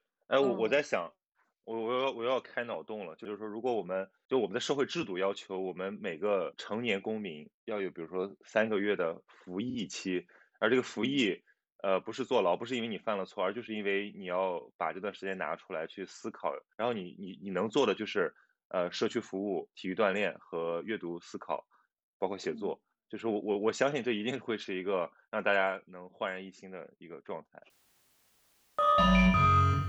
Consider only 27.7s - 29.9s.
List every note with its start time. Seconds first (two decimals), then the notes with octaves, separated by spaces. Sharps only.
28.79 D5 D6 D#6
28.98 G#1 F#3 E5 B5
29.15 D7
29.34 F#2 C#3 D#6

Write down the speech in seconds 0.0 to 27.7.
哎，我我在想。我我要我要开脑洞了，就是说，如果我们就我们的社会制度要求我们每个成年公民要有，比如说三个月的服役期，而这个服役，呃，不是坐牢，不是因为你犯了错，而就是因为你要把这段时间拿出来去思考，然后你你你能做的就是，呃，社区服务、体育锻炼和阅读思考，包括写作。就是我我我相信这一定会是一个让大家能焕然一新的一个状态。